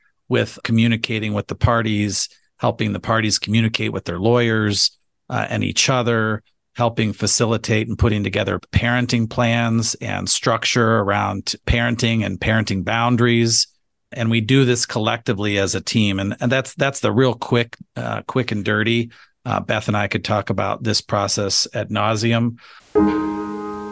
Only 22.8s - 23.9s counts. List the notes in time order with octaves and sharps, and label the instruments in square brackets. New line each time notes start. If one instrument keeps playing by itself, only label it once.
[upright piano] G#3 D#4 G#4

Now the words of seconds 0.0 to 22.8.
with communicating with the parties, helping the parties communicate with their lawyers uh, and each other, helping facilitate and putting together parenting plans and structure around parenting and parenting boundaries. And we do this collectively as a team. And, and that's that's the real quick uh, quick and dirty. Uh, beth and i could talk about this process at nauseum.